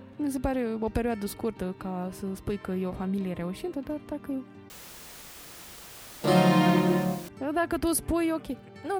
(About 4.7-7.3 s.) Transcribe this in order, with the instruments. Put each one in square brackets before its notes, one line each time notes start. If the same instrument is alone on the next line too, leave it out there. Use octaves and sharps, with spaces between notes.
[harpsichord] D2 F#3 [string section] F3 D#4 F4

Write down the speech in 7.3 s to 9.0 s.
dacă tu spui, ok. Nu,